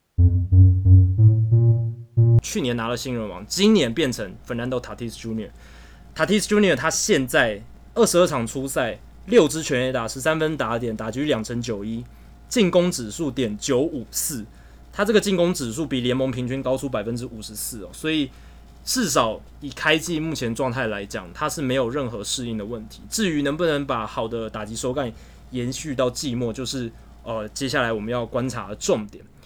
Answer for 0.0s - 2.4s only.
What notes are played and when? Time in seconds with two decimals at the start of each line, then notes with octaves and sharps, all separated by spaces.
0.18 F2
0.52 F#2
0.85 F#2
1.18 A2
1.51 A#2
2.17 A#2